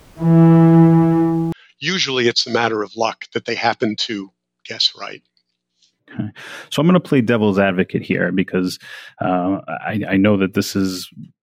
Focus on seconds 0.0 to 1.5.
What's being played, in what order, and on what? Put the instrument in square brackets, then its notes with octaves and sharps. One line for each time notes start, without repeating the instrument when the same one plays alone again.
[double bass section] E3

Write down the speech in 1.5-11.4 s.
Usually, it's a matter of luck that they happen to guess right. Okay. So I'm going to play devil's advocate here because uh, I, I, know that this is